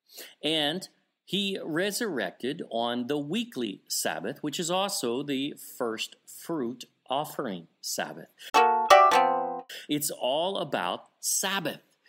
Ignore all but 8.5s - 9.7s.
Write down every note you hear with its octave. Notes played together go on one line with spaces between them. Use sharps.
A#3 F#4 A4
F#4 G4 D5 E5
F3 B3 C4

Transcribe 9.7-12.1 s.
It's all about Sabbath